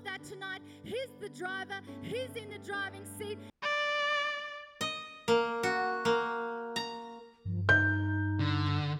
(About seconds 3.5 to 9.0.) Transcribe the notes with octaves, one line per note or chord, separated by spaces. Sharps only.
D5
D#5
A#3
F#4
A#3
A#5
G2 F3
D#4 G6
D3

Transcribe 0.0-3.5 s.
that tonight. He's the driver, He's in the driving seat.